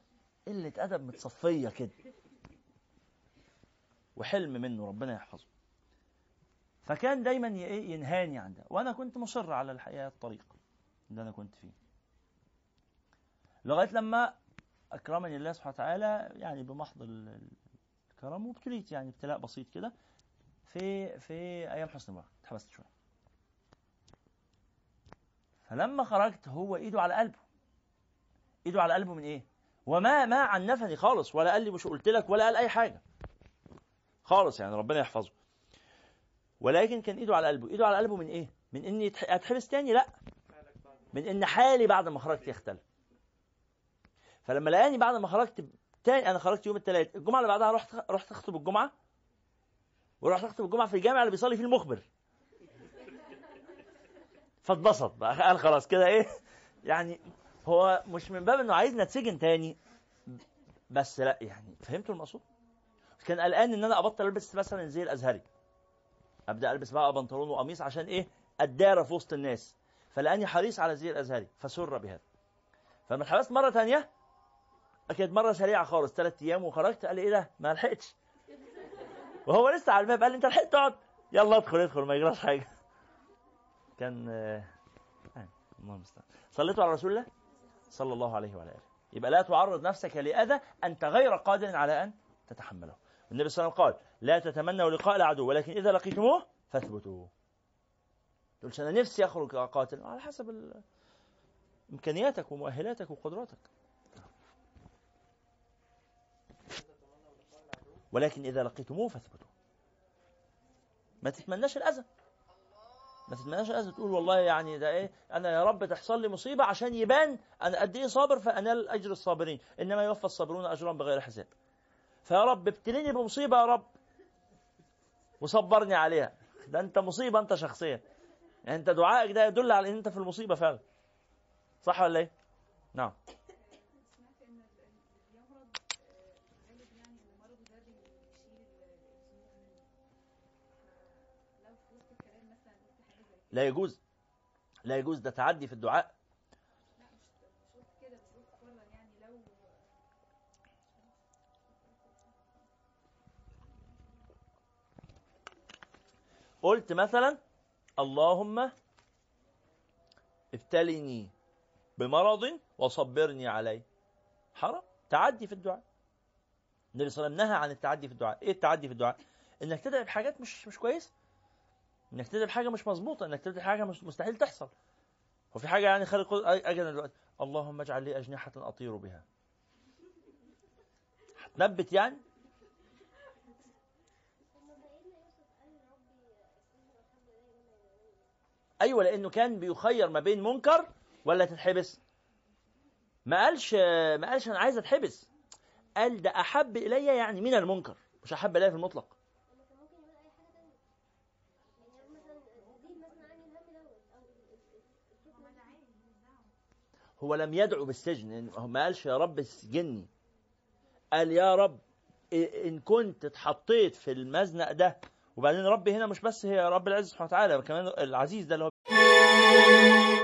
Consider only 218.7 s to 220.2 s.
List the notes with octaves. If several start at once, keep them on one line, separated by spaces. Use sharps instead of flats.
A3 G#4 B4 A5 C#6 A6